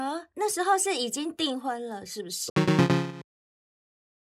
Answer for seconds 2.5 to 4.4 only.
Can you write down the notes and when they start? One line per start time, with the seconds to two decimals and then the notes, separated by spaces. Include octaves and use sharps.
2.56 D#3 F#3
2.67 D#3 F#3
2.79 C#3 F3
2.89 C#3 F3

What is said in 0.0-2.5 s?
Uh huh. 那时候是已经订婚了，是不是？